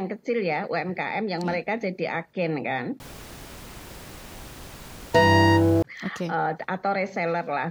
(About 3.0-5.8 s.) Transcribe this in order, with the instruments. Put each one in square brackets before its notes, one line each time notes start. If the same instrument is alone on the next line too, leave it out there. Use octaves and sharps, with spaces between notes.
[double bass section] G2 [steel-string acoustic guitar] E3 [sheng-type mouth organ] A#5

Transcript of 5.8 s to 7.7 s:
okay. uh, atau reseller lah.